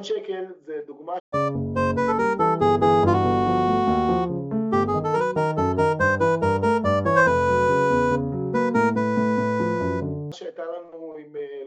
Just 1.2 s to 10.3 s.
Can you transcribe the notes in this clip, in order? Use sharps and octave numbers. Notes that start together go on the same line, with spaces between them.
C#3 D5
F#1
F#1 C5
F#1 B4
A4
G3 A#4
E3 A4
G1 G#4
E3 G#4
G2 F4
F#4
G1
F3
A3
D#2
F3
C#3
A3
G1 G4
G#4
D#3
A4
F#3 A#4
B4
D#3 A#4
F#2 A4
D#3 A#4
G2 C5
E3 B4
G2 A#4
A3 A#4
G2 D5
E3 C#5
C5
F1 B4
F#3
C#3
E2
C#3
F#3
A#3 B4
A2 A#4
A2 B4
A2
A2
F3
F#2
D3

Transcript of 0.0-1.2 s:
שקל זה דוגמה